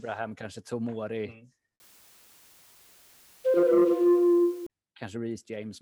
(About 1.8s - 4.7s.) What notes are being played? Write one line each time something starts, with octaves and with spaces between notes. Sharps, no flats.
C5
F4
B4
F4
F4